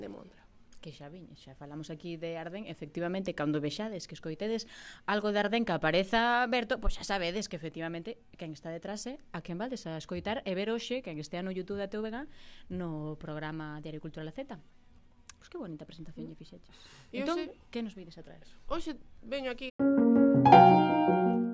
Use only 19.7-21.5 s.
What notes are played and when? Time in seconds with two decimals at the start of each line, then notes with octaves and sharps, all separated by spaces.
19.79 C#4
19.97 A#3
20.16 C#4
20.34 C3
20.45 G#5
20.52 F#3 F5 G5
20.71 D#4
20.89 D#4
21.08 F#3
21.26 A#3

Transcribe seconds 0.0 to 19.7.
de Mondra que xa viñe, xa falamos aquí de Arden, efectivamente, cando vexades que escoitedes algo de Arden que apareza Berto, pois xa sabedes que efectivamente quen está detrás é a quen valdes a escoitar e ver hoxe, quen estea no YouTube da TVG no programa Diario Cultural Z. Pois que bonita presentación lle fixeches. E entón, hoxe, que nos vides a traer? Hoxe veño aquí